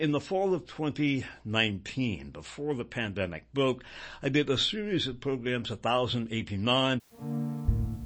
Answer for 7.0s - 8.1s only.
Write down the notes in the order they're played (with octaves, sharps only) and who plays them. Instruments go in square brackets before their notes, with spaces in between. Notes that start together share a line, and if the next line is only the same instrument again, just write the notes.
[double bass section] D3 A#3
[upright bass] A2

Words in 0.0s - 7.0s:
in the fall of 2019, before the pandemic broke, I did a series of programs 1089